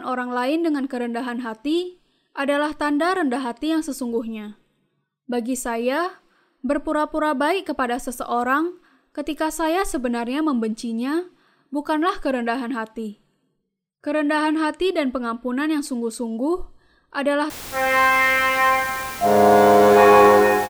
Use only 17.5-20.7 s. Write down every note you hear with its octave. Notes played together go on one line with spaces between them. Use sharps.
C4
G#2 D3 G#3 F5
F#4 G#5